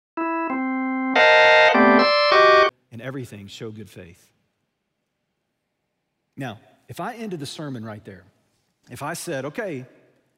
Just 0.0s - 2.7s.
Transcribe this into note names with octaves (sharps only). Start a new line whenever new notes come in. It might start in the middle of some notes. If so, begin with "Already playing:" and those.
E4
C4
A#4 C5 D#5 F5 F#5 A5
A3 B3 C4 G4 D5
D5 C6 E6
F#4 G4 D#5 C#6 D6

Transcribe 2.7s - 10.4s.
in everything, show good faith. Now, if I ended the sermon right there, if I said, okay,